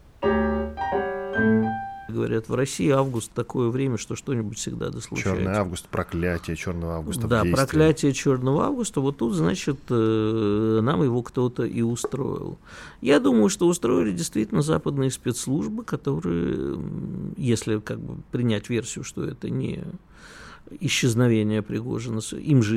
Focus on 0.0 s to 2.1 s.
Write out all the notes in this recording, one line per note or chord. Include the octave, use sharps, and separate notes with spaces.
D2 G4 C#5 A#5 F7
G5 A#5
G3 C#5 F#5
A2 A3 G6
G5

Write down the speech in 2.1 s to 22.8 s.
говорят, в России август такое время, что что-нибудь всегда да случается. Черный август, проклятие черного августа. Да, проклятие черного августа. Вот тут, значит, э, нам его кто-то и устроил. Я думаю, что устроили действительно западные спецслужбы, которые, если как бы принять версию, что это не исчезновения Пригожина, им же